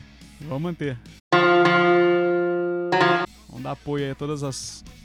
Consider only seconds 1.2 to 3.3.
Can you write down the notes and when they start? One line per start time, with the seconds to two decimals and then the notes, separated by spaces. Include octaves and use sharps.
1.32 F3
1.65 F3
2.92 F#3
3.01 F3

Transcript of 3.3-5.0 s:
Vamos dar apoio aí a todas as